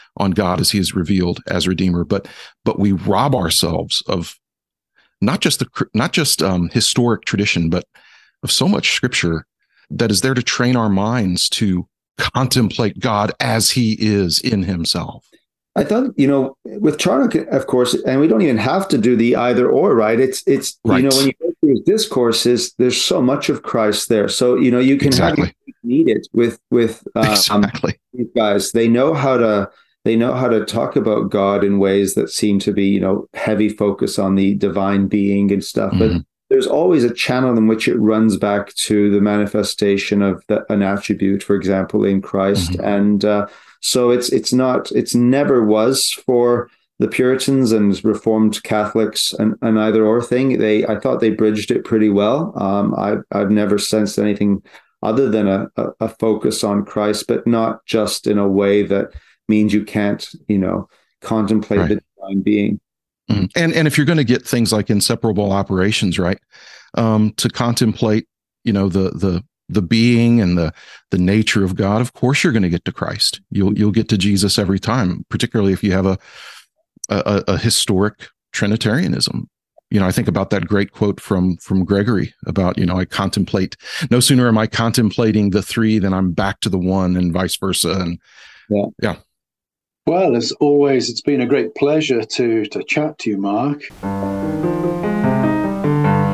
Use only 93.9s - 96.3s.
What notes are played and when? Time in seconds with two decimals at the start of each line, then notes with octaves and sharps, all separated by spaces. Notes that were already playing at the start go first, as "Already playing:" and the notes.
94.03 G2
94.23 D4
94.42 D#3
94.63 F3
94.83 F3
95.03 G#3
95.24 C3
95.43 D#4
95.64 G3
95.84 D3
96.04 G2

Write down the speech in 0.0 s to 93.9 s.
on God as He is revealed as Redeemer, but but we rob ourselves of not just the not just um, historic tradition, but of so much Scripture that is there to train our minds to contemplate God as He is in Himself. I thought, you know, with Charnock, of course, and we don't even have to do the either or, right? It's it's right. you know when you go through his discourses, there's so much of Christ there. So you know you can exactly. need it with with um, exactly. these guys. They know how to they know how to talk about God in ways that seem to be you know heavy focus on the divine being and stuff, mm-hmm. but there's always a channel in which it runs back to the manifestation of the, an attribute, for example, in Christ, mm-hmm. and uh, so it's it's not it's never was for the Puritans and Reformed Catholics an, an either or thing. They I thought they bridged it pretty well. Um, I've I've never sensed anything other than a, a, a focus on Christ, but not just in a way that means you can't you know contemplate right. the divine being. Mm-hmm. And and if you're going to get things like inseparable operations, right, um, to contemplate, you know, the the the being and the the nature of God, of course you're going to get to Christ. You'll you'll get to Jesus every time, particularly if you have a a, a historic Trinitarianism. You know, I think about that great quote from from Gregory about you know I contemplate. No sooner am I contemplating the three than I'm back to the one, and vice versa. And yeah, yeah. Well, as always, it's been a great pleasure to to chat to you, Mark.